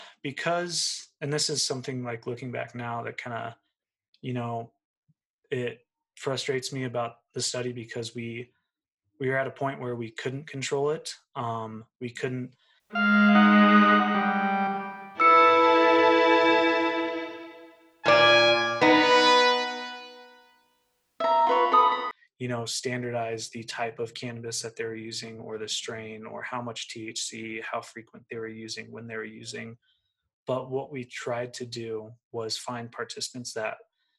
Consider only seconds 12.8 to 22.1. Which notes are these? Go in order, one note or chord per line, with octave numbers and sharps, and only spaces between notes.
G#3 F5
D#4 F#5
G3
E4 A4 B4 A5 E6 C#7
A#2 D5 G#5
B3 D#4 B4
E5 A#5
F4 B4 C#5
A4 B5 D#6
B5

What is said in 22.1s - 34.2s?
you know standardize the type of cannabis that they were using or the strain or how much THC, how frequent they were using, when they were using. But what we tried to do was find participants that